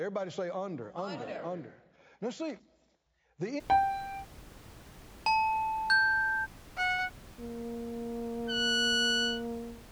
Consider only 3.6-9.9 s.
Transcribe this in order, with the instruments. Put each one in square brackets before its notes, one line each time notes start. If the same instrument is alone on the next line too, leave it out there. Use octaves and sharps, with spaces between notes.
[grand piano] G5
[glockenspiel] A5
G6
[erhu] F#5
[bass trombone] A#3
[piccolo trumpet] F#6